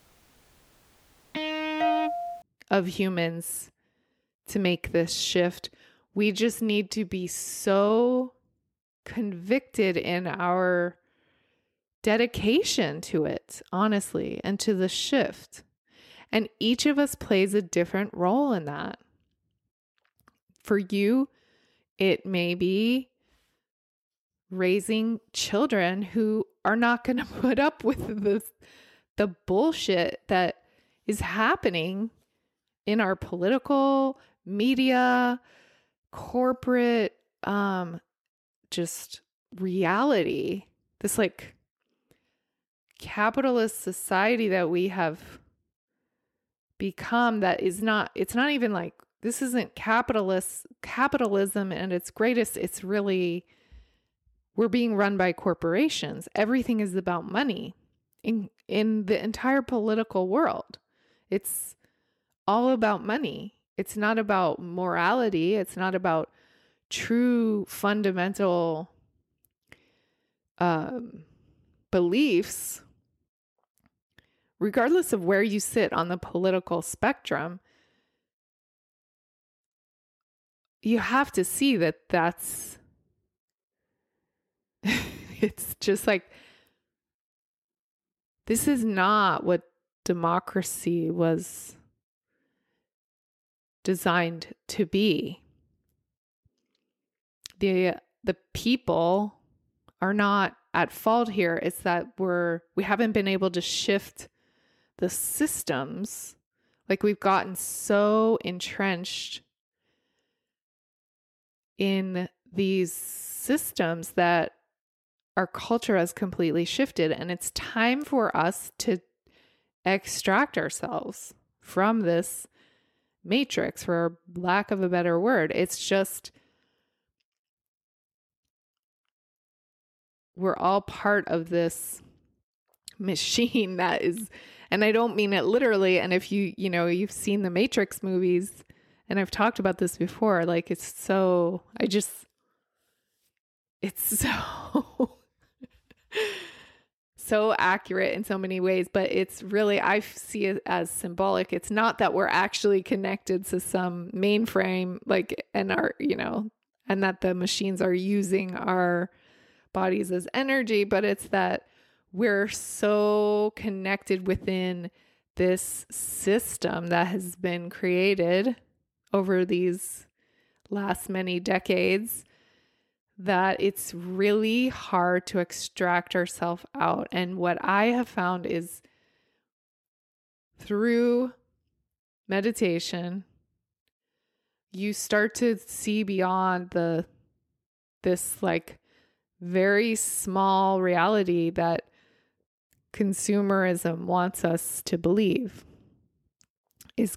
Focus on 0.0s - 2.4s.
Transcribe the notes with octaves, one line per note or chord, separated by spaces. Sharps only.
D#4
F5